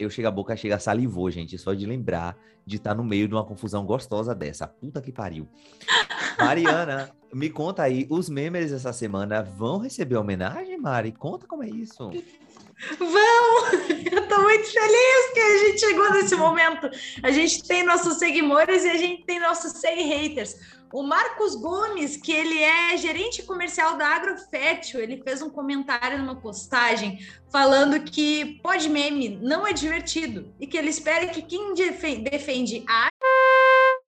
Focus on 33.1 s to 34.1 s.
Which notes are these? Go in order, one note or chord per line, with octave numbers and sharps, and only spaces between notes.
C5